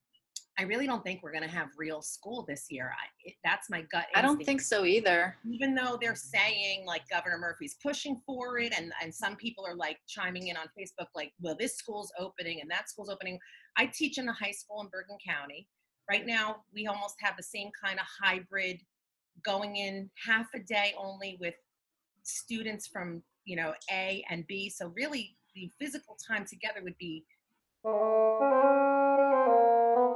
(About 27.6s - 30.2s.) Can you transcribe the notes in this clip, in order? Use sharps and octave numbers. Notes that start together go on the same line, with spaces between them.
A3
G#3
A3
C#4
C4
C#4
C#4
C4
A#3
B3